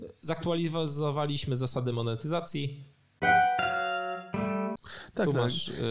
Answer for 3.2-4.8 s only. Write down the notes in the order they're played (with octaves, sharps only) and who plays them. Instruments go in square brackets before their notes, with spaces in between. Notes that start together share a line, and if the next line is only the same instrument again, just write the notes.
[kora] B4 F#5 G5
[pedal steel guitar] F#3 F5
G3 A3